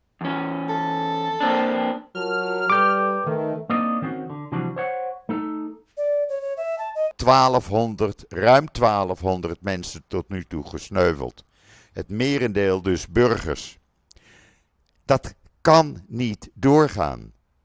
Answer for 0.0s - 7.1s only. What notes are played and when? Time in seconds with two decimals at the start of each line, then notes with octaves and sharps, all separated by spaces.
0.21 E2 C#4
0.69 A4
1.40 A#3 C4 D4
2.15 F#3 F4 A#4 A5 F6
2.70 G3 A4 B4 G5 D6 G6
3.26 D#3 A3
3.70 A#3 C4 D4 D#4 D5 D#5
4.02 D#3 C4 C#4 F#4
4.30 D3
4.52 C3 E3 F3 G3 D4 F#4
4.76 C5 C#5 F#5
5.29 A3 D#4 A4
5.97 D5
6.29 C#5
6.41 C#5
6.57 E5
6.78 A5
6.95 D#5